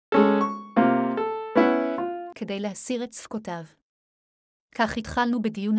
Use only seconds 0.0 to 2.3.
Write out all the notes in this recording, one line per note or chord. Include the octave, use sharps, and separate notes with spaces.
G#3 C#4 A4
C#6
C3 A#3 F4
A4
B3 C#4 E4 E5 F#5
F4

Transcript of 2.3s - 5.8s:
כדי להסיר את ספקותיו. כך התחלנו בדיון